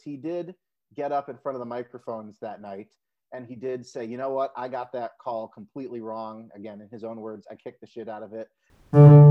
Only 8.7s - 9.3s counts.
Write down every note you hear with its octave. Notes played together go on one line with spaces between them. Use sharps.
D3